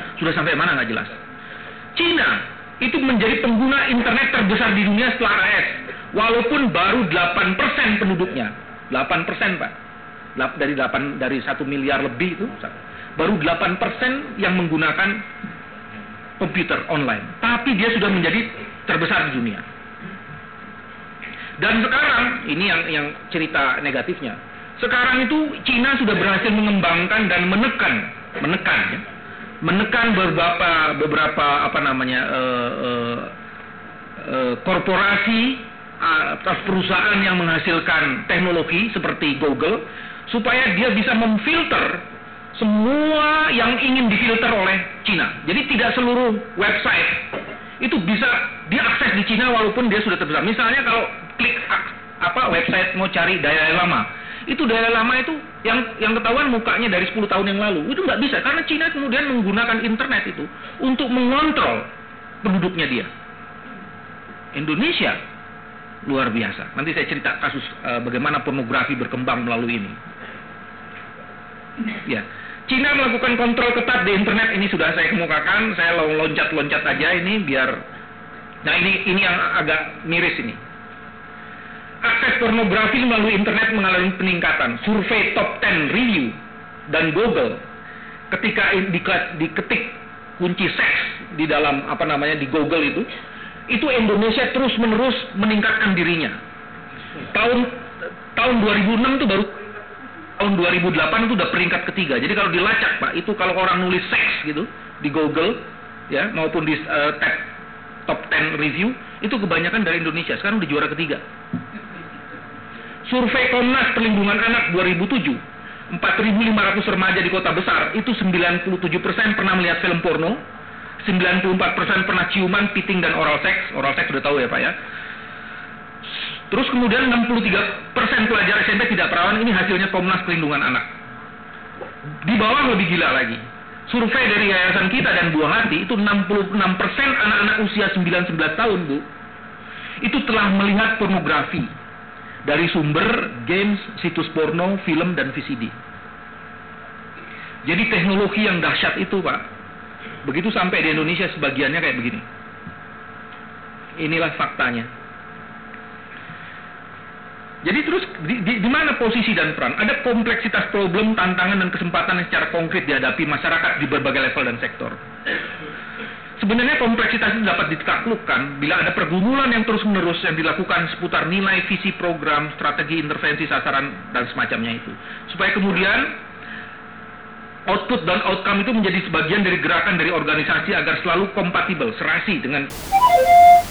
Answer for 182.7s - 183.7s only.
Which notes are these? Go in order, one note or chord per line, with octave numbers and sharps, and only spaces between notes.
G5
B5
F5
C5
F5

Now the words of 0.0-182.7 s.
sudah sampai mana nggak jelas. Cina itu menjadi pengguna internet terbesar di dunia setelah AS, walaupun baru 8% penduduknya. 8% Pak. Dari 8 dari 1 miliar lebih itu baru 8% yang menggunakan komputer online. Tapi dia sudah menjadi terbesar di dunia. Dan sekarang ini yang yang cerita negatifnya. Sekarang itu Cina sudah berhasil mengembangkan dan menekan menekan ya, menekan beberapa beberapa apa namanya eh, eh, eh, korporasi atas perusahaan yang menghasilkan teknologi seperti Google supaya dia bisa memfilter semua yang ingin difilter oleh Cina. Jadi tidak seluruh website itu bisa diakses di Cina walaupun dia sudah terbesar. Misalnya kalau klik apa website mau cari Dalai Lama, itu Dalai Lama itu yang yang ketahuan mukanya dari 10 tahun yang lalu. Itu nggak bisa karena Cina kemudian menggunakan internet itu untuk mengontrol penduduknya dia. Indonesia luar biasa. Nanti saya cerita kasus eh, bagaimana pornografi berkembang melalui ini. Ya, Cina melakukan kontrol ketat di internet ini sudah saya kemukakan. Saya lo- loncat-loncat aja ini biar. Nah ini ini yang agak miris ini. Akses pornografi melalui internet mengalami peningkatan. Survei top 10 review dan Google ketika diketik kunci seks di dalam apa namanya di Google itu, itu Indonesia terus menerus meningkatkan dirinya. Tahun tahun 2006 itu baru tahun 2008 itu udah peringkat ketiga. Jadi kalau dilacak Pak, itu kalau orang nulis seks gitu di Google ya maupun di eh, tab top 10 review itu kebanyakan dari Indonesia. Sekarang udah juara ketiga. Survei Komnas Perlindungan Anak 2007, 4.500 remaja di kota besar itu 97% pernah melihat film porno, 94% pernah ciuman, piting dan oral seks. Oral seks sudah tahu ya Pak ya. Terus kemudian 63% pelajar SMP tidak perawan ini hasilnya Komnas Perlindungan Anak. Di bawah lebih gila lagi. Survei dari Yayasan Kita dan Buah Hati itu 66% anak-anak usia 9-11 tahun, Bu. Itu telah melihat pornografi dari sumber games, situs porno, film dan VCD. Jadi teknologi yang dahsyat itu, Pak. Begitu sampai di Indonesia sebagiannya kayak begini. Inilah faktanya. Jadi terus di, di, di mana posisi dan peran? Ada kompleksitas problem, tantangan dan kesempatan yang secara konkret dihadapi masyarakat di berbagai level dan sektor. Sebenarnya kompleksitas itu dapat ditaklukkan bila ada pergumulan yang terus-menerus yang dilakukan seputar nilai, visi program, strategi intervensi sasaran dan semacamnya itu. Supaya kemudian output dan outcome itu menjadi sebagian dari gerakan dari organisasi agar selalu kompatibel, serasi dengan